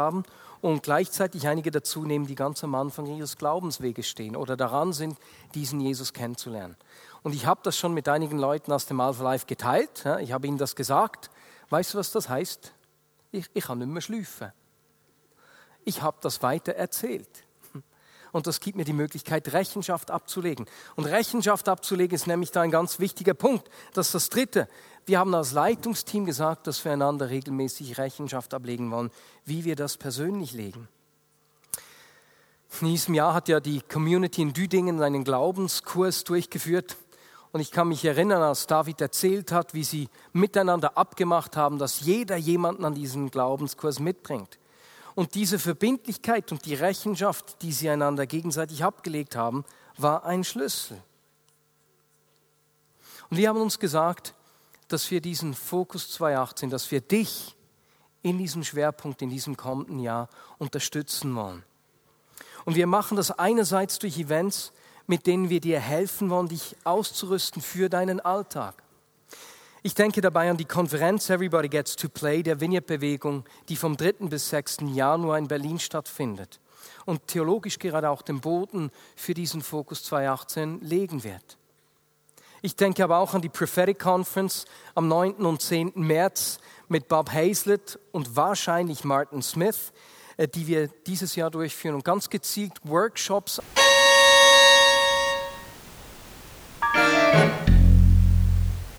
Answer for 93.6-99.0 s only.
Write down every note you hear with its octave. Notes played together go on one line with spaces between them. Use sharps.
C#5 A#5
A#5 D6 G#6
D#3 A#3 D4 D#4 F6
E5
D#3 E3 G#3 A3 F#4 C#5
F1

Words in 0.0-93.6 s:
haben und gleichzeitig einige dazu nehmen, die ganz am Anfang ihres Glaubensweges stehen oder daran sind, diesen Jesus kennenzulernen. Und ich habe das schon mit einigen Leuten aus dem Alpha Life geteilt. Ich habe ihnen das gesagt. Weißt du, was das heißt? Ich, ich kann nicht mehr schlafen. Ich habe das weiter erzählt. Und das gibt mir die Möglichkeit, Rechenschaft abzulegen. Und Rechenschaft abzulegen ist nämlich da ein ganz wichtiger Punkt. Das ist das Dritte. Wir haben als Leitungsteam gesagt, dass wir einander regelmäßig Rechenschaft ablegen wollen, wie wir das persönlich legen. In diesem Jahr hat ja die Community in Düdingen einen Glaubenskurs durchgeführt. Und ich kann mich erinnern, als David erzählt hat, wie sie miteinander abgemacht haben, dass jeder jemanden an diesen Glaubenskurs mitbringt. Und diese Verbindlichkeit und die Rechenschaft, die sie einander gegenseitig abgelegt haben, war ein Schlüssel. Und wir haben uns gesagt, dass wir diesen Fokus 2018, dass wir dich in diesem Schwerpunkt, in diesem kommenden Jahr unterstützen wollen. Und wir machen das einerseits durch Events, mit denen wir dir helfen wollen, dich auszurüsten für deinen Alltag. Ich denke dabei an die Konferenz Everybody Gets to Play der Vineyard-Bewegung, die vom 3. bis 6. Januar in Berlin stattfindet und theologisch gerade auch den Boden für diesen Fokus 2018 legen wird. Ich denke aber auch an die Prophetic Conference am 9. und 10. März mit Bob Hazlett und wahrscheinlich Martin Smith, äh, die wir dieses Jahr durchführen und ganz gezielt Workshops